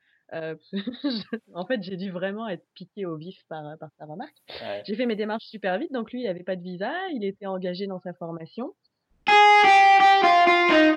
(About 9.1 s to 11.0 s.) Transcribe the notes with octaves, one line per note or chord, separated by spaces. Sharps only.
G#4
G4
G4
F4
F4
D#4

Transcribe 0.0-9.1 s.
Euh, en fait, j'ai dû vraiment être piqué au vif par, par sa remarque. J'ai fait mes démarches super vite. Donc, lui, il n'avait pas de visa. Il était engagé dans sa formation.